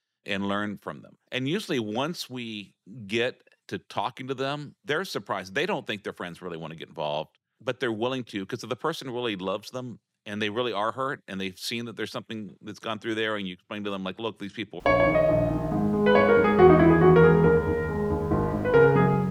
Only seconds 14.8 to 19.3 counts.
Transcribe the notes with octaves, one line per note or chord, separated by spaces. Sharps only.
A#1 C#5
C#5
D#3
D#5
A#1
D#3
G#2
G#3
B4
G#2 C#5
A#4
G#2
G#4
E2 F#4
D#4
D#3 E4
G#4
E2 F#4
A#4
G#3 G#4
D#2 A#4
D#2
G#3
D#2
G#1
G#1
B4
C#3 A#4
F#2 G#4